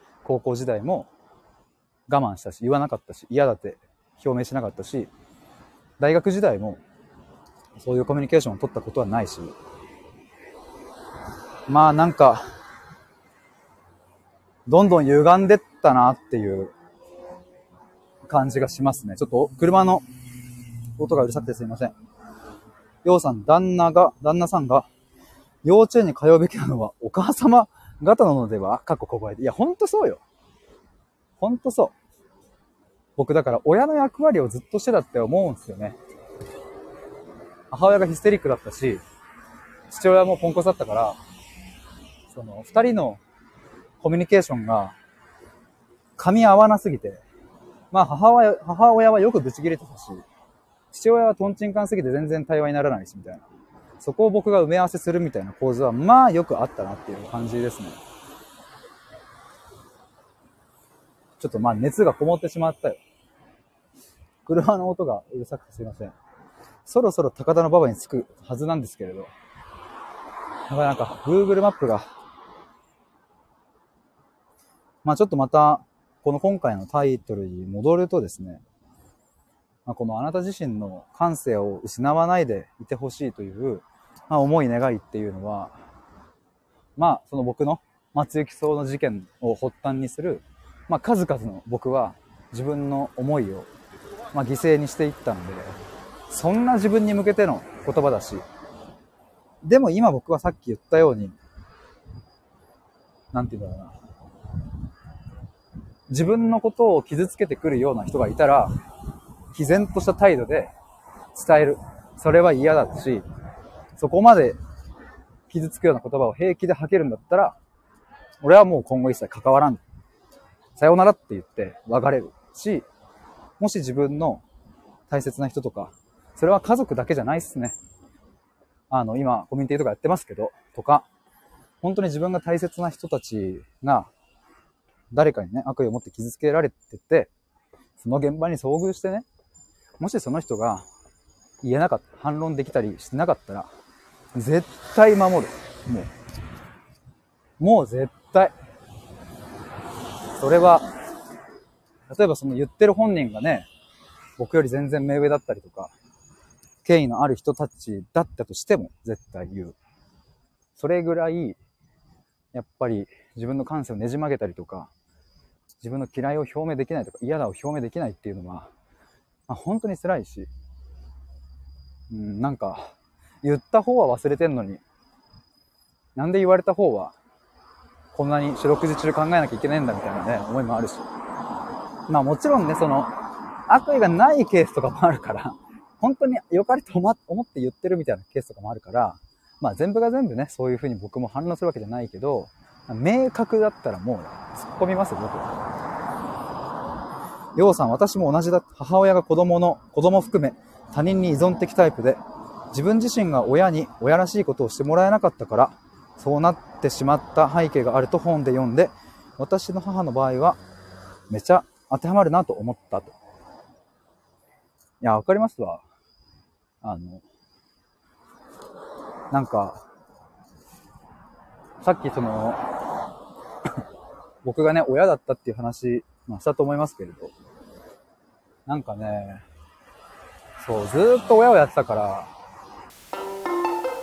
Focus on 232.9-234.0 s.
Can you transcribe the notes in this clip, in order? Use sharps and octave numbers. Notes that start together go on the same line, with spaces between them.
G3
F4
A5
C5